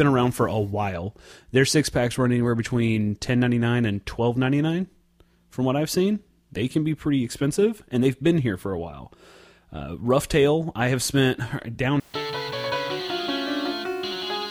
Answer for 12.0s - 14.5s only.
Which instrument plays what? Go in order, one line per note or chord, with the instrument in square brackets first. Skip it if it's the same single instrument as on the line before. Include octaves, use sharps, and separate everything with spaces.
[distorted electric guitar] D3 [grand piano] A4
[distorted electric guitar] C#3 [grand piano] B4
[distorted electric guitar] B2 [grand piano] C#5
[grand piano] C#5
[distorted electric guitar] C#3 [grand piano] B4
[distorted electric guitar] D3 [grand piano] F#4
[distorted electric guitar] F3
[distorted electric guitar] F#3 [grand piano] F4
[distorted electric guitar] G#3
[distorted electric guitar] A3 [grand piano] C#4
[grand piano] D4
F4
F#4
[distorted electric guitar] G#3
F#3
G#3
[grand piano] G#4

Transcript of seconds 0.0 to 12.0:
been around for a while. Their six packs run anywhere between ten ninety nine and twelve ninety nine. From what I've seen, they can be pretty expensive, and they've been here for a while. Uh, Roughtail, I have spent down